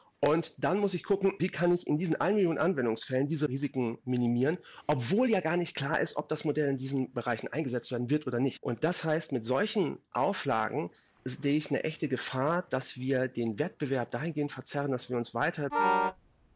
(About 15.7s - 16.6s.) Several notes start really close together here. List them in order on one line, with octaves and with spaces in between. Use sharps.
D4 A#4 G3 F#3